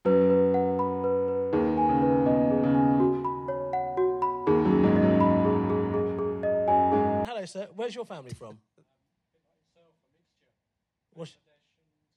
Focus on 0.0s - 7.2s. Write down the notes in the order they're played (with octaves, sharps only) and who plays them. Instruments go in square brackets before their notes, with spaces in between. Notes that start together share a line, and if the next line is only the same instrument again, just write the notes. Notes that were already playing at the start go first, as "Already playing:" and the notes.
[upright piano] F#2 F#3 [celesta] B4
[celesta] B4
F#5
B5
B4
B4
[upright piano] D#2 D#3 [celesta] G#4
[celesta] G#5
[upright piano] C#3
[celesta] B4
[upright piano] B2 [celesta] D#5
[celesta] G#4
[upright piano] C#3
[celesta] G#5
F#4
B5
C#5
F#5
F#4
B5
[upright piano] D#2 D#3 [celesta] G#4
[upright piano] F#2 F#3
[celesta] G#4
[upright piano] G#2 G#3
[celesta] D#5
[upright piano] F#2 F#3
[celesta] B5
G#4
G#4
G#4
G#4
D#5
[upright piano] F#2 F#3 [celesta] G#5
[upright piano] G#2 G#3 [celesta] G#4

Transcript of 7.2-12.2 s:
Hello, sir. Where's your family from? What's-